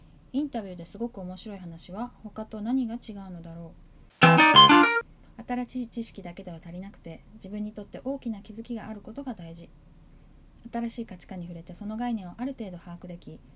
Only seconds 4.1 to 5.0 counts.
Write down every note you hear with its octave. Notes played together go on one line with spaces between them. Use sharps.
E3 C4
D#4 D5
C#2 C6
D4 F4
A#4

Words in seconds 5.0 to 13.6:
う新しい知識だけでは足りなくて自分にとって大きな気づきがあることが大事新しい価値観に触れてその概念をある程度把握でき